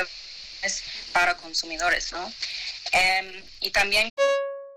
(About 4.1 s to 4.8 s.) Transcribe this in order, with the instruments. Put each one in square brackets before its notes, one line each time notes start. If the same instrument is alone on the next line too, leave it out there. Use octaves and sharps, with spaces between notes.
[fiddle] C#5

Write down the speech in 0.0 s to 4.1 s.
para consumidores, ¿no? Y también,